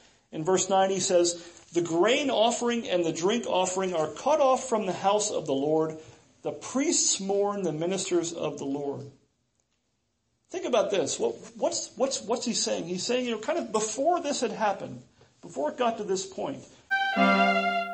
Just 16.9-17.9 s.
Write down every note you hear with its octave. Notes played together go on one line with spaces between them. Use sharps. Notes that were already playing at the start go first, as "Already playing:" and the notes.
Already playing: G5
G3 C4 F5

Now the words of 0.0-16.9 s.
In verse 9 he says, the grain offering and the drink offering are cut off from the house of the Lord. The priests mourn the ministers of the Lord. Think about this. What, what's, what's, what's he saying? He's saying, you know, kind of before this had happened, before it got to this point,